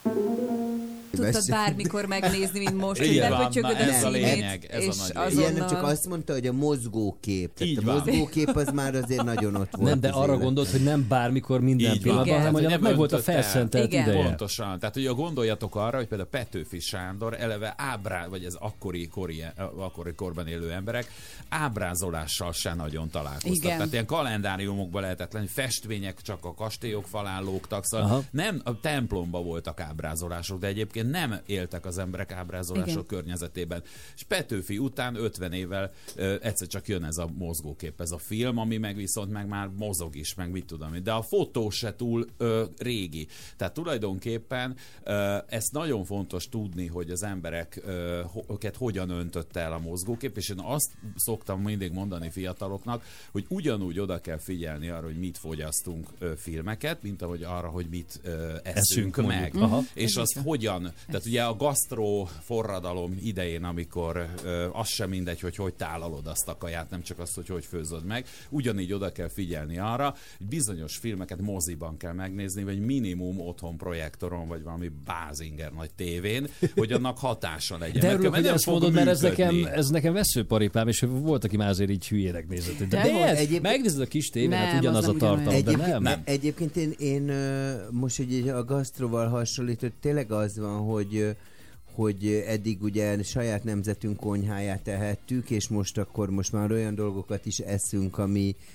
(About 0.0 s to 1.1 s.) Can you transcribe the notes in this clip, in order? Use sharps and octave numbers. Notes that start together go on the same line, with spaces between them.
A3
G#3
A#3
B3
A#3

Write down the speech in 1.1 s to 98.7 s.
tudtad bármikor megnézni, mint most, hogy Igen, lepötyögöd na, a ez a színét, lényeg, ez a és nagy. Igen, nem csak azt mondta, hogy a mozgókép. Tehát Így a van. mozgókép az már azért nagyon ott volt. Nem, de arra gondolt, hogy nem bármikor minden Így van. pillanatban, hanem hogy meg volt a felszentelt ideje. Pontosan. Tehát ugye gondoljatok arra, hogy például Petőfi Sándor eleve ábrá, vagy ez akkori, kori, akkori korban élő emberek ábrázolással se nagyon találkoztak. Igen. Tehát ilyen kalendáriumokban lehetett lenni, festvények csak a kastélyok falán lógtak, szóval Aha. nem a templomba voltak ábrázolások, de egyébként nem éltek az emberek ábrázolások Igen. környezetében. És Petőfi után 50 évvel ö, egyszer csak jön ez a mozgókép, ez a film, ami meg viszont meg már mozog is, meg mit tudom én. De a fotó se túl ö, régi. Tehát tulajdonképpen ö, ezt nagyon fontos tudni, hogy az emberek ö, őket hogyan öntött el a mozgókép, és én azt szoktam mindig mondani fiataloknak, hogy ugyanúgy oda kell figyelni arra, hogy mit fogyasztunk ö, filmeket, mint ahogy arra, hogy mit ö, eszünk, Eszünk, meg. Aha. És van. hogyan, tehát ugye a gasztró forradalom idején, amikor ö, az sem mindegy, hogy hogy tálalod azt a kaját, nem csak azt, hogy hogy főzöd meg, ugyanígy oda kell figyelni arra, hogy bizonyos filmeket moziban kell megnézni, vagy minimum otthon projektoron, vagy valami bázinger nagy tévén, hogy annak hatása legyen. De Mert örülök, hogy nem ezt mondod, mert ez nekem, ez nekem veszőparipám, és volt, aki már azért így hülyének nézett. De, De de volt. ez, Egyébként- megnézed a kis tévén, hát Nem, ugyanaz az a nem tartalom, de Egyébként, nem. ne- egyébként én, én most, hogy a gasztroval hasonlított, tényleg az van, hogy hogy eddig ugye saját nemzetünk konyháját tehettük, és most akkor most már olyan dolgokat is eszünk, ami